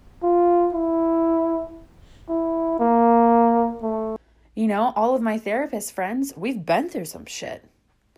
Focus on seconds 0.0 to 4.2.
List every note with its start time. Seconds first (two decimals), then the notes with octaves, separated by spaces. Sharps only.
0.23 F4
0.74 E4
2.29 E4
2.79 A#3
3.82 A3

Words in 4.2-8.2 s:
You know, all of my therapist friends, we've been through some shit.